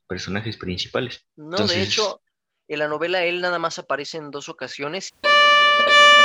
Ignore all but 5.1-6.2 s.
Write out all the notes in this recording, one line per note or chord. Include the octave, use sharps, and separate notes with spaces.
D5
D5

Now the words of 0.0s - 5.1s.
personajes principales. No, Entonces- de hecho, en la novela él nada más aparece en dos ocasiones